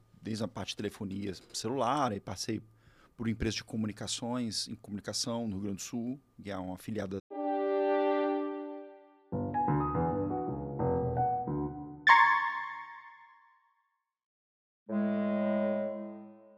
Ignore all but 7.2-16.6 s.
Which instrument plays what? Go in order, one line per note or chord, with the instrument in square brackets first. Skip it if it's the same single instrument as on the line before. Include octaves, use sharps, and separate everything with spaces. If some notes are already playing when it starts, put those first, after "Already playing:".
[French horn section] D4 G4
[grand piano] G1
G#5
D2
D#6
E2
G2
F#4
C#2
F1
E1
F#5
D2
[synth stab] A#5 C6 C#6 G#6 A6
[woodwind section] A2 G#3